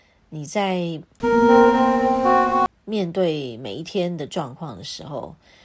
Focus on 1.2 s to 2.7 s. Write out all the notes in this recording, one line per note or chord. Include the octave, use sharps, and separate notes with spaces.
B3 A#4
A#3
B3
C4
C4
C4
F#4
F#4